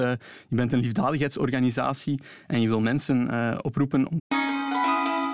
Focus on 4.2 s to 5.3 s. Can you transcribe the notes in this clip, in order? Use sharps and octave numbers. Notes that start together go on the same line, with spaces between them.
C#4 D#4 C#5
C5
F#5 B5
E4 C6 D#6
E4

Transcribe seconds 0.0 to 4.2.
eh, je bent een liefdadigheidsorganisatie en je wil mensen eh, oproepen om